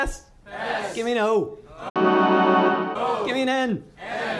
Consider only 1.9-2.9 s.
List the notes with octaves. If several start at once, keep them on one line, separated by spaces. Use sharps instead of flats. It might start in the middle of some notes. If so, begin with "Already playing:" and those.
F#3 G3 A3 C#4 D#4 F#4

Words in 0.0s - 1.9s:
S. S. Give me an O.